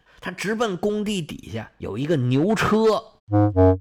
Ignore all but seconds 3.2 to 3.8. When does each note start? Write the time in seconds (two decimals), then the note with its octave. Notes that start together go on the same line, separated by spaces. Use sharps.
3.30 G#2
3.54 F#2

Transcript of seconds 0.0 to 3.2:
他直奔工地底下有一个牛车，